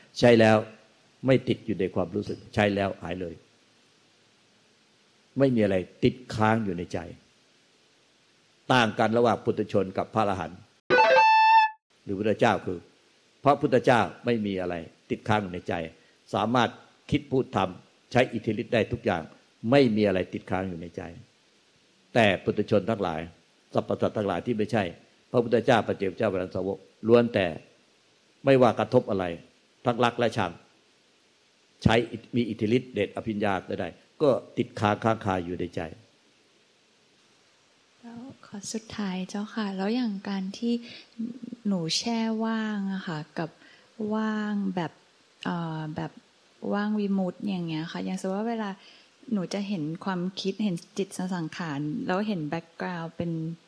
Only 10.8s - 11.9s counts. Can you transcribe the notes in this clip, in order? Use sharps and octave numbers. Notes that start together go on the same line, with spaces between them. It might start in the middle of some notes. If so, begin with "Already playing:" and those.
B4
A5
E5
C5
A5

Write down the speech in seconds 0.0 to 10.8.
ใช้แล้วไม่ติดอยู่ในความรู้สึก ใช้แล้วหายเลยไม่มีอะไรติดค้างอยู่ในใจต่างกันระหว่างพุทธชนกับพระอรหันต์